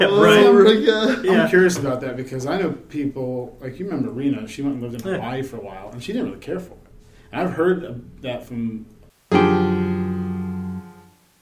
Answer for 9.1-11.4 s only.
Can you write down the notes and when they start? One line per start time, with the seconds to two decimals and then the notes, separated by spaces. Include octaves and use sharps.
9.32 F#2 D3 F3 G4 G#4